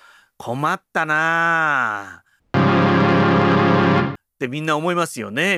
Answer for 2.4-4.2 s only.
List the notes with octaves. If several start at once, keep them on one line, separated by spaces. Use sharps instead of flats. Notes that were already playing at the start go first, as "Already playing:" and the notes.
G#2 C#3 F3 G3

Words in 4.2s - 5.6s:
ってみんな思いますよね。